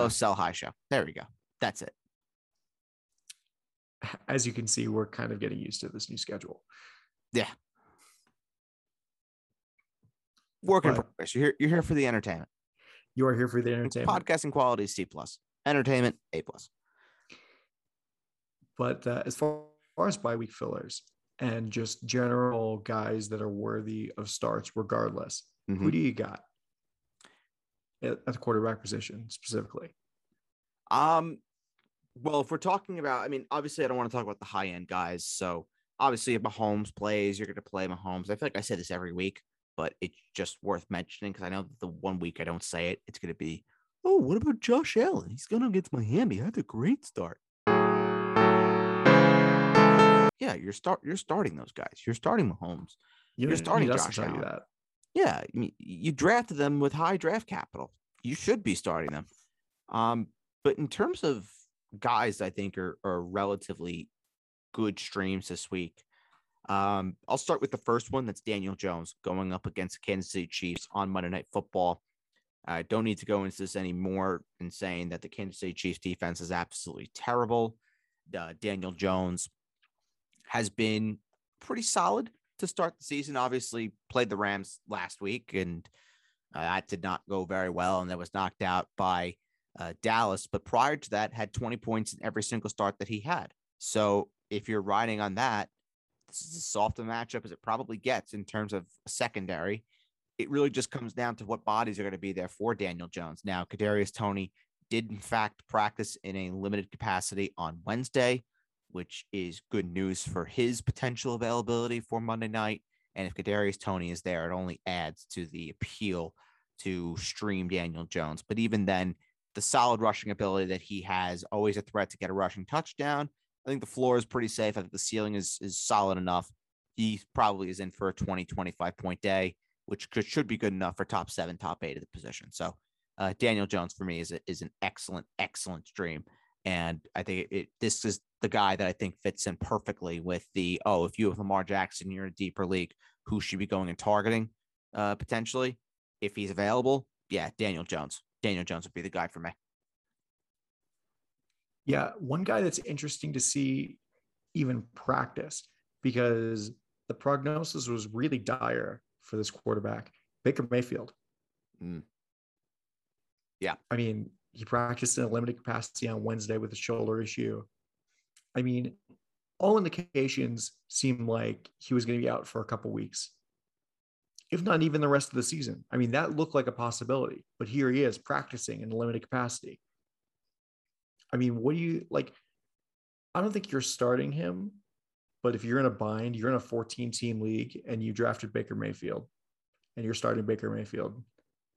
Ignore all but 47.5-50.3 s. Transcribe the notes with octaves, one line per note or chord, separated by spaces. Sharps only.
A2 F#3 G#4
A2 F#3 A4
C#3 E3 G#3 C5
C#3 E3 G#3 A4
A4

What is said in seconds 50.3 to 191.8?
Yeah, you're start you're starting those guys. You're starting Mahomes. You are starting Josh Allen. that. Yeah, I mean, you drafted them with high draft capital. You should be starting them. Um, but in terms of guys, I think are are relatively good streams this week. Um, I'll start with the first one. That's Daniel Jones going up against the Kansas City Chiefs on Monday Night Football. I don't need to go into this anymore in saying that the Kansas City Chiefs defense is absolutely terrible. Uh, Daniel Jones has been pretty solid to start the season. Obviously, played the Rams last week, and uh, that did not go very well, and that was knocked out by uh, Dallas. But prior to that, had 20 points in every single start that he had. So if you're riding on that, this is as soft a matchup as it probably gets in terms of secondary. It really just comes down to what bodies are going to be there for Daniel Jones. Now, Kadarius Toney did in fact practice in a limited capacity on Wednesday which is good news for his potential availability for Monday night. And if Kadarius Toney is there, it only adds to the appeal to stream Daniel Jones. But even then, the solid rushing ability that he has, always a threat to get a rushing touchdown. I think the floor is pretty safe. I think the ceiling is is solid enough. He probably is in for a 20, 25 point day, which could, should be good enough for top seven, top eight of the position. So uh, Daniel Jones for me is, a, is an excellent, excellent stream. And I think it, this is the guy that I think fits in perfectly with the oh, if you have Lamar Jackson, you're in a deeper league, who should be going and targeting uh, potentially if he's available? Yeah, Daniel Jones. Daniel Jones would be the guy for me. Yeah, one guy that's interesting to see even practice because the prognosis was really dire for this quarterback, Baker Mayfield. Mm. Yeah. I mean, he practiced in a limited capacity on Wednesday with a shoulder issue. I mean, all indications seem like he was going to be out for a couple weeks, if not even the rest of the season. I mean, that looked like a possibility, but here he is practicing in a limited capacity. I mean, what do you like? I don't think you're starting him, but if you're in a bind, you're in a 14 team league and you drafted Baker Mayfield and you're starting Baker Mayfield,